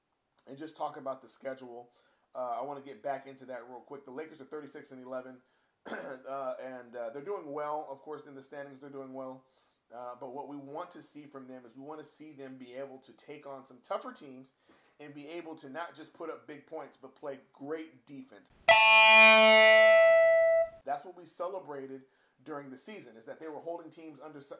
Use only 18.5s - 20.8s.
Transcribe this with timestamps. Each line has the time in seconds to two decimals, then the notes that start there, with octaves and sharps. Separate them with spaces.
18.69 E5 A5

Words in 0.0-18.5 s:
and just talk about the schedule. Uh, I want to get back into that real quick. The Lakers are thirty six and eleven, uh, and uh, they're doing well. Of course, in the standings, they're doing well. Uh, but what we want to see from them is we want to see them be able to take on some tougher teams and be able to not just put up big points but play great defense.